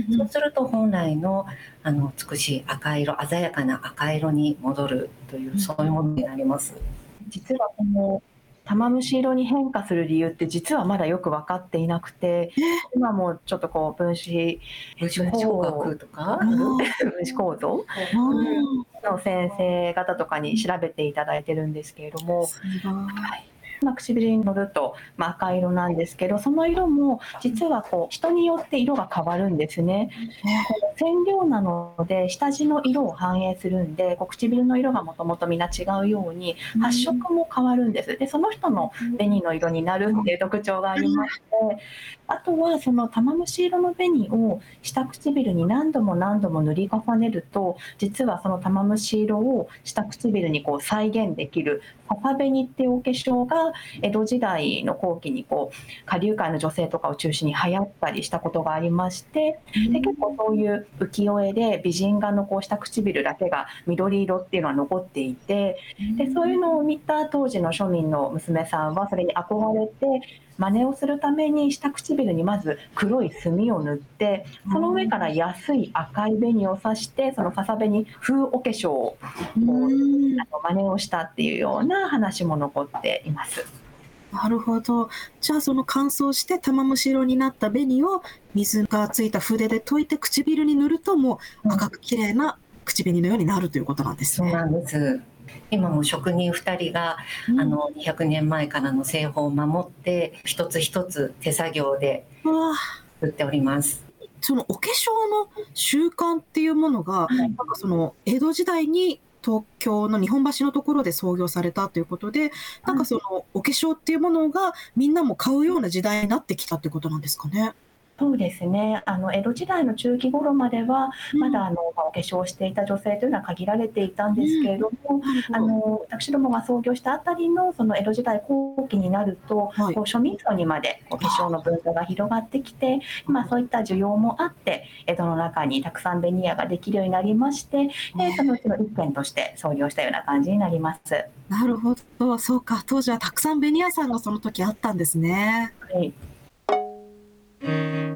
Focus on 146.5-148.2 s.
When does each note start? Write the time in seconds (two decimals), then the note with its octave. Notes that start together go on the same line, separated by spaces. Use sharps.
146.69 G#3 F#5
147.62 D#3 C#4